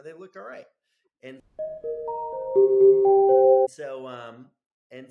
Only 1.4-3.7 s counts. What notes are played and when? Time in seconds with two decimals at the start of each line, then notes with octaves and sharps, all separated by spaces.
1.59 D#5
1.84 A#4
2.08 A#5
2.33 C5
2.56 G4
2.81 G4
3.05 G5
3.29 C5